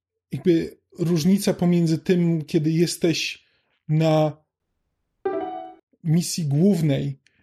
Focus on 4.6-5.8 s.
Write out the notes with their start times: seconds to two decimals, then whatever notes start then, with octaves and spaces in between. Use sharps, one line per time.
5.25 G4
5.33 E4
5.41 F#5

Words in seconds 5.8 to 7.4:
misji głównej